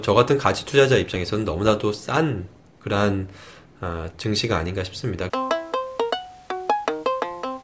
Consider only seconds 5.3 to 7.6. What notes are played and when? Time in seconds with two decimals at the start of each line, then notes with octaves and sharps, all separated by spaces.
5.33 C4
5.51 E4
5.74 C5
5.99 A#4
6.12 F#5
6.50 F#4
6.69 G#5
6.88 D#3
7.06 C5
7.22 F3
7.43 C4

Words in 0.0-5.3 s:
저 같은 가치 투자자 입장에서는 너무나도 싼 그러한 어, 증시가 아닌가 싶습니다.